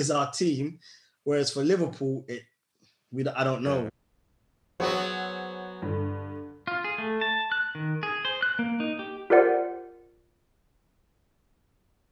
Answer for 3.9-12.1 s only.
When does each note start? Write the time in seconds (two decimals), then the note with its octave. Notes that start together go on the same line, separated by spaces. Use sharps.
4.80 F#3 B3 F#4 G#4 C5 F#5
5.82 G2 D3
6.67 F4
6.84 G#4
6.98 A3
7.21 A5
7.52 F#6
7.75 D#3
8.03 G#4
8.25 C5
8.42 F#6
8.59 A#3
8.80 D#4
8.99 G4
9.30 F4 G4 A#4 C5 D5 F#5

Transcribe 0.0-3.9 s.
Is our team. Whereas for Liverpool, it we don't- I don't know Yeah.